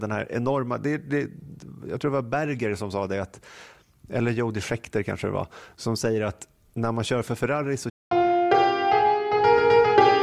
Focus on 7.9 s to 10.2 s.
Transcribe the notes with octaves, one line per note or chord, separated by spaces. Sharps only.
F4
G4
G#4
G#4
A#4
A#4
A#4
G#4
G4